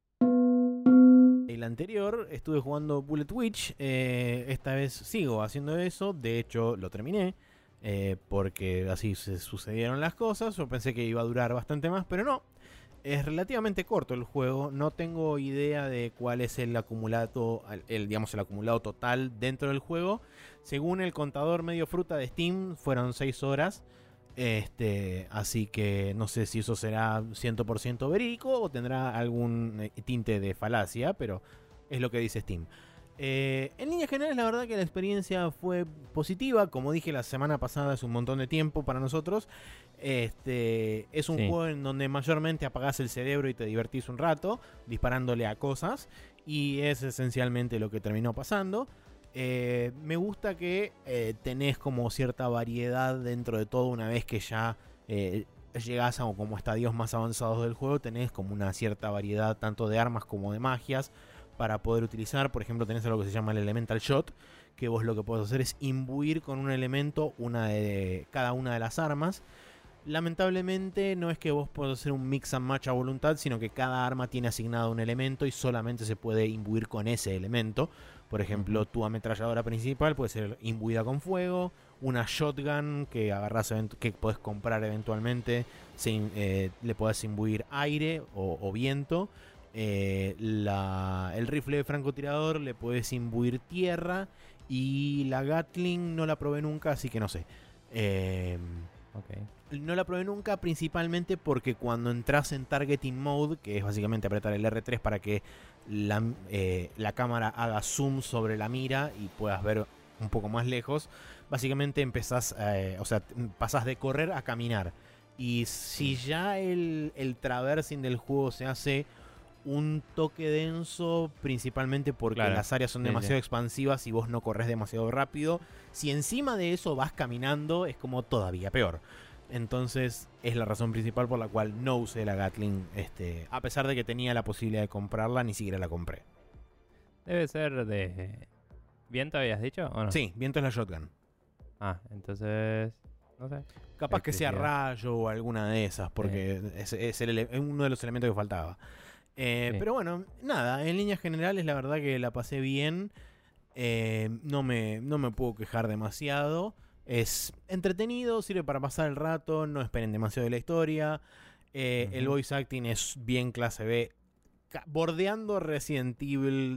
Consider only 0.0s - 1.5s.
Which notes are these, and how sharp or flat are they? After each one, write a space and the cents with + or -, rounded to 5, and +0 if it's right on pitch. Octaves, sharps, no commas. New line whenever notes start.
B3 +0
B3 +45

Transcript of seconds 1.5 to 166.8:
y la anterior estuve jugando Bullet Witch. eh, esta vez sigo haciendo eso. De hecho, lo terminé. eh, porque así se sucedieron las cosas. Yo pensé que iba a durar bastante más, pero no. Es relativamente corto el juego. No tengo idea de cuál es el acumulado, el, digamos, el acumulado total dentro del juego. Según el contador medio fruta de Steam, fueron 6 horas. Este, así que no sé si eso será 100% verídico o tendrá algún eh, tinte de falacia, pero es lo que dice Steam. Eh, en líneas generales, la verdad que la experiencia fue positiva. Como dije la semana pasada, es un montón de tiempo para nosotros. Este, es un Sí. juego en donde mayormente apagás el cerebro y te divertís un rato disparándole a cosas. Y es esencialmente lo que terminó pasando. Eh, me gusta que eh, tenés como cierta variedad dentro de todo una vez que ya eh, llegás a como estadios más avanzados del juego, tenés como una cierta variedad tanto de armas como de magias para poder utilizar. Por ejemplo, tenés algo que se llama el Elemental Shot, que vos lo que podés hacer es imbuir con un elemento una de cada una de las armas. Lamentablemente no es que vos puedas hacer un mix and match a voluntad, sino que cada arma tiene asignado un elemento y solamente se puede imbuir con ese elemento. Por ejemplo, tu ametralladora principal puede ser imbuida con fuego, una shotgun que agarras que podés comprar eventualmente, eh, le podés imbuir aire o, o viento. Eh, la- el rifle de francotirador le puedes imbuir tierra y la Gatling no la probé nunca, así que no sé. Eh, Ok. No la probé nunca, principalmente porque cuando entras en Targeting Mode, que es básicamente apretar el R3 para que la, eh, la cámara haga zoom sobre la mira y puedas ver un poco más lejos, básicamente empezás, eh, o sea, pasás de correr a caminar. Y si ya el, el traversing del juego se hace un toque denso, principalmente porque Claro. las áreas son demasiado expansivas y vos no corres demasiado rápido, si encima de eso vas caminando, es como todavía peor. Entonces es la razón principal por la cual no usé la Gatling. Este, a pesar de que tenía la posibilidad de comprarla, ni siquiera la compré. Debe ser de. ¿Viento habías dicho o no? Sí, viento es la shotgun. Ah, entonces. No sé. Capaz que sea Electricidad. rayo o alguna de esas, porque es, es el es uno de los elementos que faltaba. Eh, Sí. Pero bueno, nada, en líneas generales la verdad que la pasé bien. Eh, no, me, no me puedo quejar demasiado. Es entretenido, sirve para pasar el rato, no esperen demasiado de la historia. Eh, El voice acting es bien clase B, bordeando Resident Evil